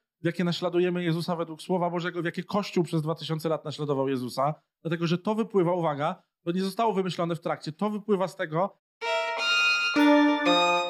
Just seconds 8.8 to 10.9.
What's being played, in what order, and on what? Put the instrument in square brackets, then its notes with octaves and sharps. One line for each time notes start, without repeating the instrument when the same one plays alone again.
[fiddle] A#4 E5
D#6 F6
[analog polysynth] D4 A6 [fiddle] A#4
[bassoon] F3 [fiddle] D#6